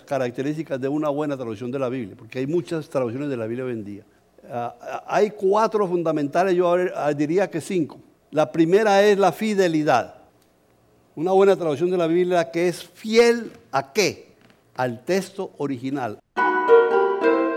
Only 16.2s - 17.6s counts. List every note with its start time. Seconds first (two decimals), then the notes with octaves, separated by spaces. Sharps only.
16.36 D#4 F#4 B5
16.68 F#4 A#4 D#5
16.91 G4 B5
17.21 E4 A#4 C5